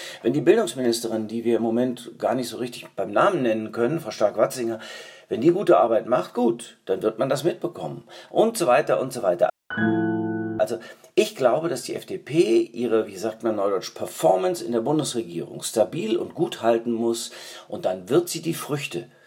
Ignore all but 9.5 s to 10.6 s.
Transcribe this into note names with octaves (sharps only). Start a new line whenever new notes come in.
F#6
A2 F3 A3 G#6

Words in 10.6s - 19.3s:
Also ich glaube, dass die FDP ihre, wie sagt man neudeutsch, Performance in der Bundesregierung stabil und gut halten muss und dann wird sie die Früchte